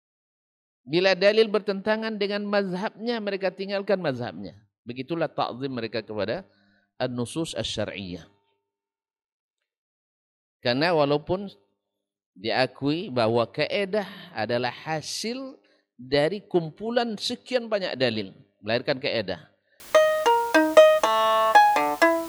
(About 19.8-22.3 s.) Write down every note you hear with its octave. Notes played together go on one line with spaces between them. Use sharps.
D#5
A#4
D#4
D#5
A3
G#5
D3
E4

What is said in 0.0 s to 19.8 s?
Bila dalil bertentangan dengan mazhabnya, mereka tinggalkan mazhabnya. Begitulah ta'zim mereka kepada an-nusus asy-syar'iyyah. Karena walaupun diakui bahwa keedah adalah hasil dari kumpulan sekian banyak dalil, melahirkan keedah.